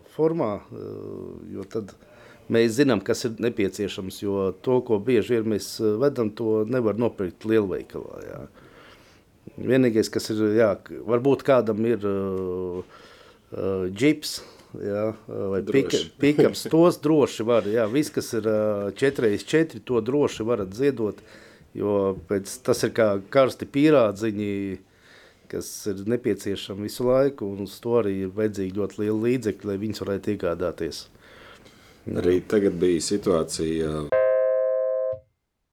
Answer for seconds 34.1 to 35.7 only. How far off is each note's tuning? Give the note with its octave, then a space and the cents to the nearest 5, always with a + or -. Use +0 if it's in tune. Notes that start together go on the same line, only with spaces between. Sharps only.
C5 +0 D#5 +35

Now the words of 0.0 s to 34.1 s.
formā, uh, jo tad mēs zinām, kas ir nepieciešams, jo to, ko bieži vien mēs vedam, to nevar nopirkt lielveikalā, jā. Vienīgais, kas ir, jā, varbūt kādam ir uh, uh, džips, jā, vai pikaps, tos droši var, jā, viss, kas ir uh, 4x4, to droši varat ziedot, uh, Jo pēc, tas ir kā karsti pīrādziņi, kas ir nepieciešami visu laiku, un uz to arī ir vajadzīgi ļoti liela līdzekļa, lai viņas varētu iegādāties. Arī tagad bija situācija,